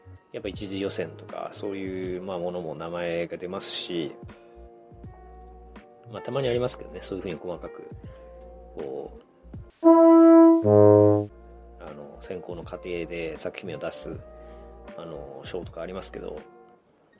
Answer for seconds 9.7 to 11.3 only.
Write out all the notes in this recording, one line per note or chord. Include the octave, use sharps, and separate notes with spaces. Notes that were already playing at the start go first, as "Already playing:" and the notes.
E4
G#2